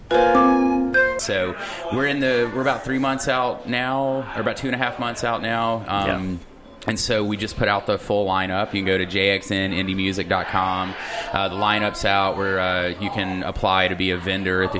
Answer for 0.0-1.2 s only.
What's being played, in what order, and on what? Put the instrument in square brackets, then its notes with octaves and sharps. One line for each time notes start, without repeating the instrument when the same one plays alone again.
[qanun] A#3 F4 [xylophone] B4 C5 [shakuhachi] G#5
[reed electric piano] C4 [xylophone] D6
[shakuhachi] C5 [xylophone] G6